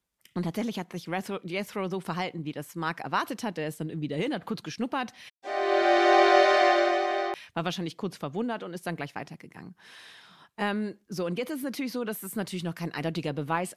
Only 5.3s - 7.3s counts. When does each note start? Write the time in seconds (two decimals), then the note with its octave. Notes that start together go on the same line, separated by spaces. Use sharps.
5.48 F4 G4 D5 D#5 F#5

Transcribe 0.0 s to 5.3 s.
Und tatsächlich hat sich Jethro so verhalten, wie das Mark erwartet hat. Er ist dann irgendwie dahin, hat kurz geschnuppert,